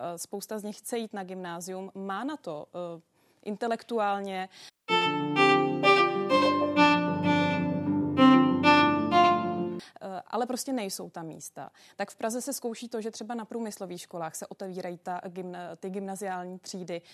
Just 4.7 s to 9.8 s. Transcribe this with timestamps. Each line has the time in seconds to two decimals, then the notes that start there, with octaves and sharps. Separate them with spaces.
4.89 F3 A4
5.05 D3
5.20 D3
5.36 C4 G4
5.52 F3
5.68 F3
5.83 G4 D5
5.99 F4
6.14 G3
6.30 G2 C5
6.45 D5
6.61 D5
6.77 F2 D4
6.92 F2
7.07 G1
7.24 F2 D4
7.40 C4
7.55 F2
7.70 G1
7.86 G2
8.02 G1
8.17 G1 C4
8.33 F3
8.49 G1
8.64 F3 D4
8.80 A2
8.96 A3
9.11 F3 F4
9.27 A3
9.41 F3
9.58 F3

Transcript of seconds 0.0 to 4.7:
Spousta z nich chce jít na gymnázium, má na to intelektuálně,